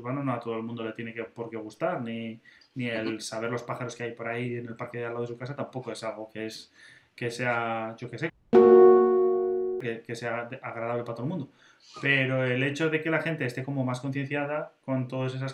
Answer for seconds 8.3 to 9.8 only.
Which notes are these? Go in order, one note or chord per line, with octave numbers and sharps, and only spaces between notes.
A#3 F#4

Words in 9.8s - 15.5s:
que, que sea agradable para todo el mundo. Pero el hecho de que la gente esté como más concienciada con todas esas